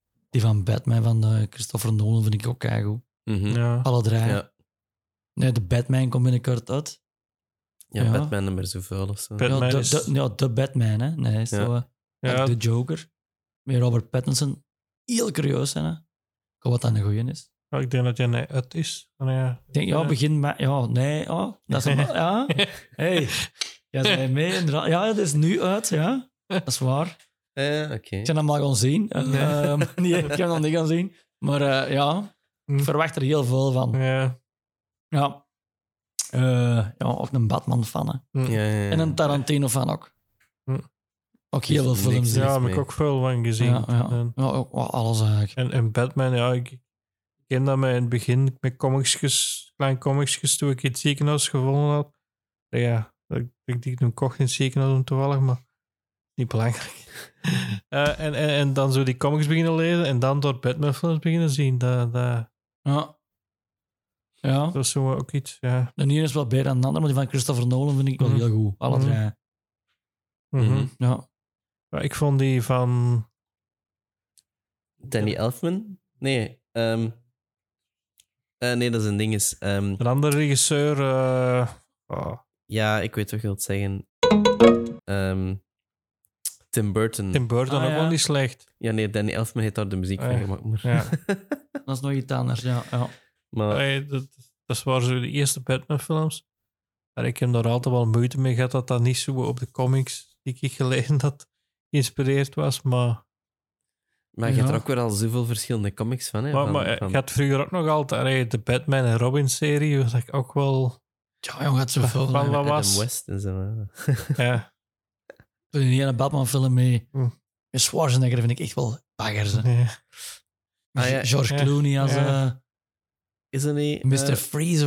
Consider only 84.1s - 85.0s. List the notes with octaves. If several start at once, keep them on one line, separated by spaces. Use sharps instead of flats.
B4
G#3
B4
A#2 C#5
D#5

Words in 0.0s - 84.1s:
Die van Batman van eh, Christopher Nolan vind ik ook keigoed. Mhm. ja. Alle drie. Ja. Nee, de Batman komt binnenkort uit. Ja, Ja. Batman nummer zoveel of zo. Batman ja, de, is- de, ja, de Batman, hè. Nee, is zo, eh, Ja, de Joker. Met Robert Pattinson. Heel curieus zijn, hè. Ik hoop wat dat een goeie is. Ja, ik denk dat jij nee, het is. Maar ja. Ik denk, ja, begin met... Ja, nee, ja. Dat is een, ja. Hey, jij bent mee inderdaad. Ja, het is nu uit, ja. Dat is waar. Eh, Oké. Ik heb hem al gaan zien. Nee. Ehm, nee, ik heb hem nog niet gaan zien. Maar eh, ja, Hm. ik verwacht er heel veel van. Ja. Ja. Eh, ja, ook een Batman-fan. hè. Ja, ja, ja. En een Tarantino-fan ook. Ook heel veel films. ja, daar heb ik ook veel van gezien. Ja, ja. En, ja ook wel alles eigenlijk. en, en Batman, ja, ik, ik ken dat mij in het begin met comicsjes, klein comicsjes, toen ik in het ziekenhuis gevonden had. Ja, ik, ik die toen kocht in het ziekenhuis toevallig, maar niet belangrijk. Eh, en, en, en dan zo die comics beginnen lezen en dan door Batman films beginnen zien. Dat, dat, Ja. Ja, dat is zo ook iets, ja. de ene is wel beter dan de andere, maar die van Christopher Nolan vind ik wel Mhm. heel goed. Alle drie. Mhm. Ja. Ja, ik vond die van... Danny Elfman? Nee. ehm, eh, nee, dat is een ding. Is, ehm, Een andere regisseur... eh, oh, ja, ik weet wat je wilt zeggen.